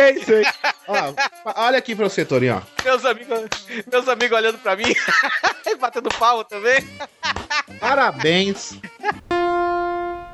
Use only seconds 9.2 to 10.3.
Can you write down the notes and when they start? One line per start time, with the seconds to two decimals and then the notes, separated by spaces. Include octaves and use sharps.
9.31 F4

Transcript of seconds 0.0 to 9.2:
sei, sei. Ó, olha aqui pra você, Torinho, ó. Meus amigos, meus amigos olhando pra mim, batendo palma também. Parabéns.